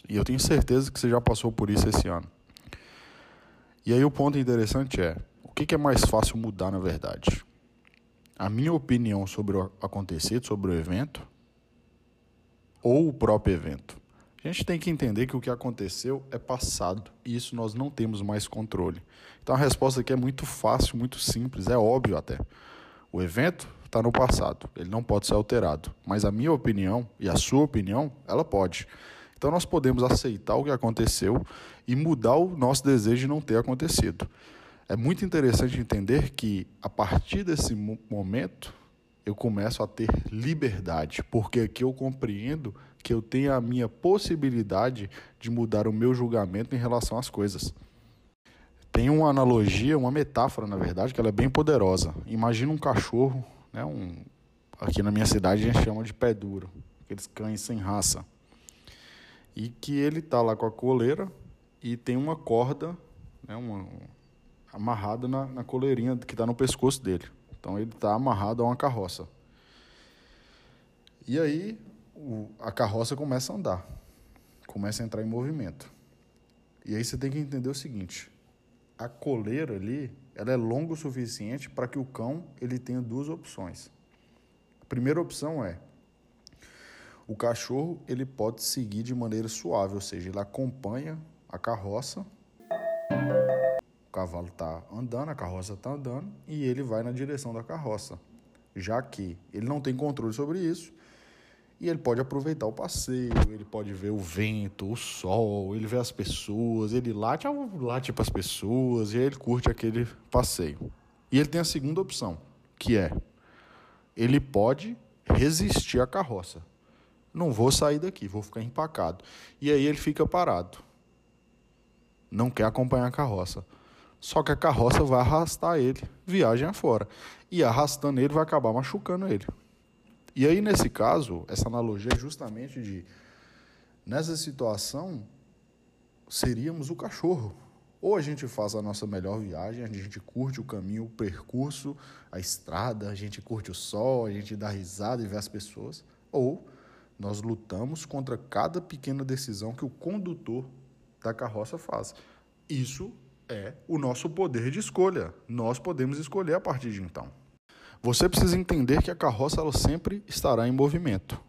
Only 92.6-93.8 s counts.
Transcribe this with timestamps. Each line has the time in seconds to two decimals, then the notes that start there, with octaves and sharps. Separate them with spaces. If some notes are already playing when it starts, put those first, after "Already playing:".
Already playing: A3 F4
92.71 E5
93.10 C3 G3 D4 D5
93.30 C5
93.49 E5
93.64 E5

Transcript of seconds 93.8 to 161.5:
cavalo está andando, a carroça está andando e ele vai na direção da carroça, já que ele não tem controle sobre isso e ele pode aproveitar o passeio, ele pode ver o vento, o sol, ele vê as pessoas, ele late, late para as pessoas e ele curte aquele passeio. E ele tem a segunda opção, que é ele pode resistir à carroça. Não vou sair daqui, vou ficar empacado. E aí ele fica parado. Não quer acompanhar a carroça. Só que a carroça vai arrastar ele viagem afora. E arrastando ele vai acabar machucando ele. E aí, nesse caso, essa analogia é justamente de, nessa situação, seríamos o cachorro. Ou a gente faz a nossa melhor viagem, a gente curte o caminho, o percurso, a estrada, a gente curte o sol, a gente dá risada e vê as pessoas, ou nós lutamos contra cada pequena decisão que o condutor da carroça faz. Isso é o nosso poder de escolha. Nós podemos escolher a partir de então. Você precisa entender que a carroça ela sempre estará em movimento.